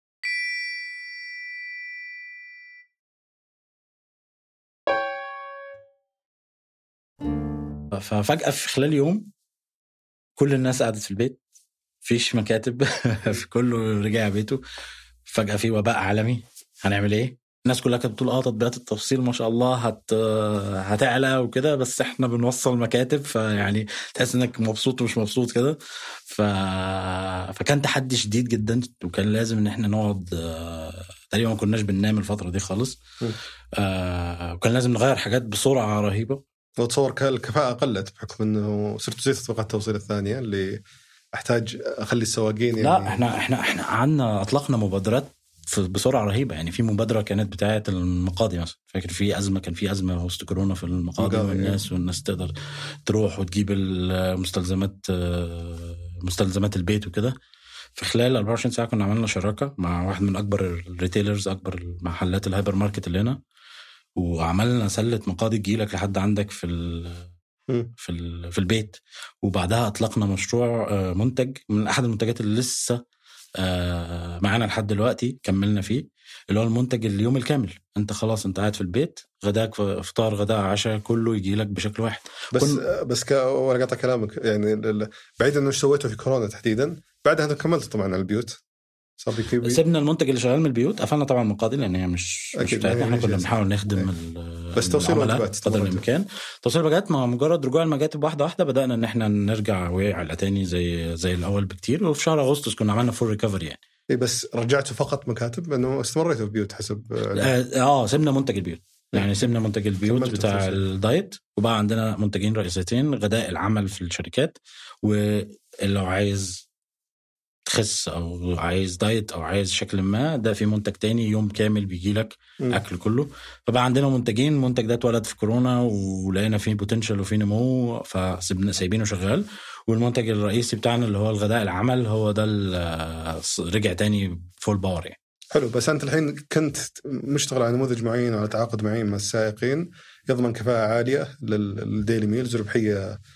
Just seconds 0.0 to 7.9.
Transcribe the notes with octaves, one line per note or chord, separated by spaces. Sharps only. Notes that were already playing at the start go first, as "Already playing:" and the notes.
B6 D7
C#5 G5
D2 A#3 D4